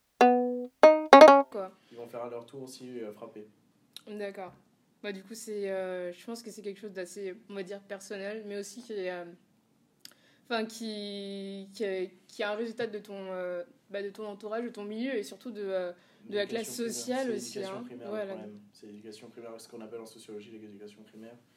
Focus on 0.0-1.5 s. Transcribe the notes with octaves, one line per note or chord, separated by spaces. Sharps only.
B3
D#4
C#4
D#4
C#4